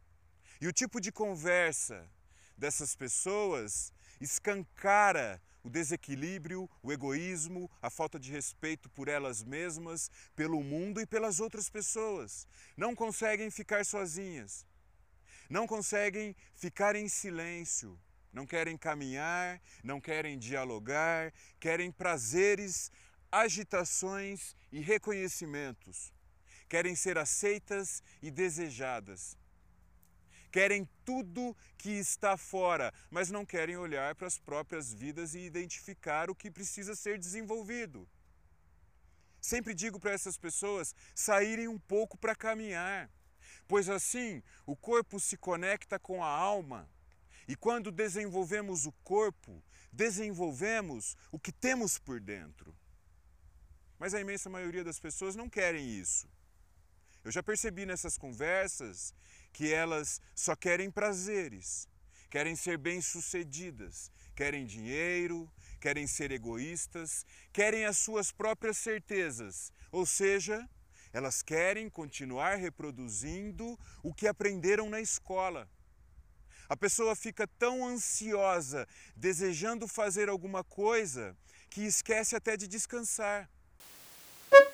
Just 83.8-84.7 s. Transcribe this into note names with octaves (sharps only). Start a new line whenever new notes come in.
C#5